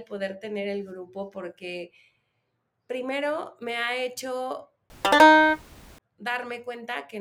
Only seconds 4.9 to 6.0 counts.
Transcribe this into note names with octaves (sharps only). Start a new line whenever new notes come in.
G3
D4
D#4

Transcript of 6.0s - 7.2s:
darme cuenta que